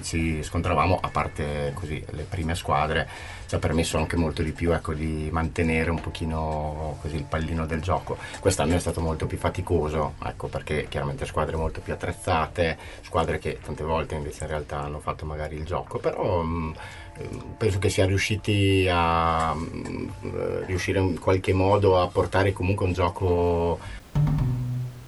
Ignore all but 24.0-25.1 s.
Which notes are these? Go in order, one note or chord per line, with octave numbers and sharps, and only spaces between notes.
D3
C4
B2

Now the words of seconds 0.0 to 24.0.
ci scontravamo, a parte così le prime squadre, ci ha permesso anche molto di più ecco, di mantenere un pochino così, il pallino del gioco. Quest'anno è stato molto più faticoso, ecco, perché chiaramente squadre molto più attrezzate, squadre che tante volte invece in realtà hanno fatto magari il gioco, però... Mh, penso che sia riusciti a mm, riuscire in qualche modo a portare comunque un gioco